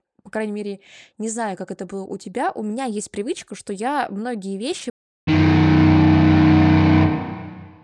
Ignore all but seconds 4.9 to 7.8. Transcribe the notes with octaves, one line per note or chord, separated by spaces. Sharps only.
F#2 D#3